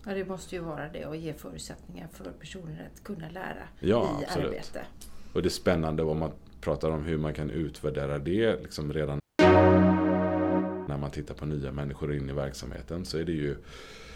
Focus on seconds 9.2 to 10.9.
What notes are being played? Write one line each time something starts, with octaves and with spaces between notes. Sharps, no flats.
F#2 F#3 D#4